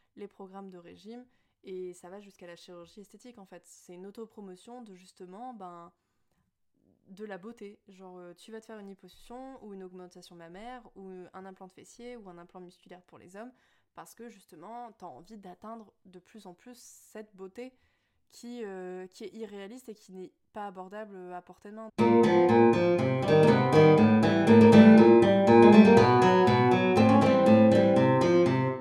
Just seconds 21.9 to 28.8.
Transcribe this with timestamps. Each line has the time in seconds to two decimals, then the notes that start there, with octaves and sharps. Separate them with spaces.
21.98 A#2 A#3
22.23 F3 B3
22.49 A#2
22.73 F3
22.99 C3
23.22 G3
23.28 D#3
23.43 A#3
23.47 C3 B3
23.72 D#3 G3
23.98 A2
24.23 E3 G3
24.47 A2 A#3
24.61 A#3
24.72 E3 G3 A3
24.98 A#2
25.22 G3
25.47 A#2
25.62 G#3
25.72 G3 A3
25.85 A#3
25.97 B2 B3
26.22 F#3
26.47 B2
26.71 F#3
26.96 A2 C4
27.09 C#4
27.21 E3 G3 C4
27.46 A2
27.71 E3 G3
27.96 C3
28.21 F3
28.46 C3